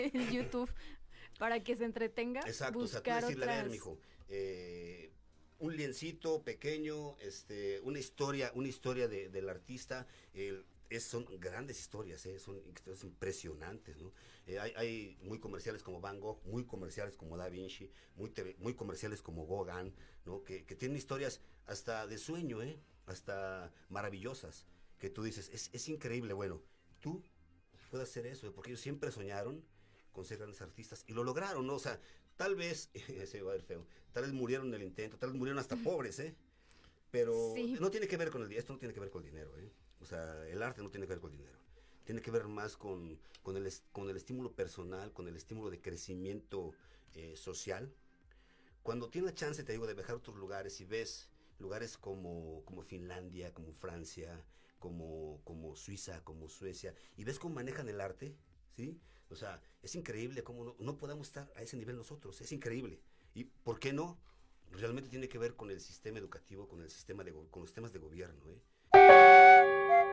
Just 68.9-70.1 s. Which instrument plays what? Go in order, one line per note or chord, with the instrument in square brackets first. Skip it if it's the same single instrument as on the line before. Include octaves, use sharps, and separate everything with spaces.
[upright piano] G4 [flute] F#5
[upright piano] C#5
[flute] F5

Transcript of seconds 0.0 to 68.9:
el YouTube para que se entretenga. Exacto, o sea, tú decirle, a ver, mijo, eh, un liencito pequeño, este, una historia, una historia de, del artista, el, son grandes historias, ¿eh? son historias impresionantes, ¿no? Eh, hay, muy comerciales como Van Gogh, muy comerciales como Da Vinci, muy, muy comerciales como Gauguin, ¿no? Que, tienen historias hasta de sueño, ¿eh? Hasta maravillosas, que tú dices, es, es increíble, bueno, tú puedes hacer eso, porque ellos siempre soñaron con ser grandes artistas y lo lograron, ¿no? O sea, tal vez, se va a ver feo, tal vez murieron en el intento, tal vez murieron hasta pobres, ¿eh? Pero no tiene que ver con el esto no tiene que ver con el dinero, ¿eh? O sea, el arte no tiene que ver con el dinero. Tiene que ver más con, con, el, con el estímulo personal, con el estímulo de crecimiento eh, social. Cuando tienes la chance, te digo, de viajar a otros lugares y ves lugares como, como Finlandia, como Francia, como, como Suiza, como Suecia, y ves cómo manejan el arte, ¿sí? O sea, es increíble cómo no, podemos estar a ese nivel nosotros, es increíble. ¿Y por qué no? Realmente tiene que ver con el sistema educativo, con el sistema de, con los sistemas de gobierno, ¿eh?